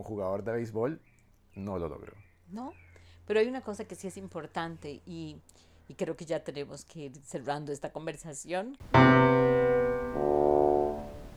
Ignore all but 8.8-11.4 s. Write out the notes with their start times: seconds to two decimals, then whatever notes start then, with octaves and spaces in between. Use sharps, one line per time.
8.94 C3 B3
10.14 D2